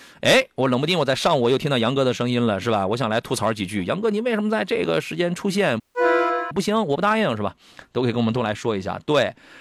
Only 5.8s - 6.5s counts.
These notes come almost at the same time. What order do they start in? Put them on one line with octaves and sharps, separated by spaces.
B4 F4 E4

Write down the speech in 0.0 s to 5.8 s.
哎，我冷不丁我在上午又听到杨哥的声音了是吧？我想来吐槽几句，杨哥你为什么在这个时间出现？